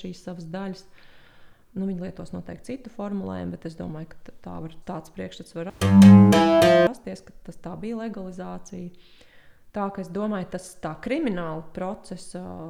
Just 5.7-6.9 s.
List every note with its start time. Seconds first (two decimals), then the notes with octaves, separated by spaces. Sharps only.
5.81 G2
6.02 G#2
6.32 E3
6.62 F3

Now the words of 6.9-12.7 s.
rasties, ka tas tā bija legalizācija. Tā ka es domāju, tas tā krimināla procesa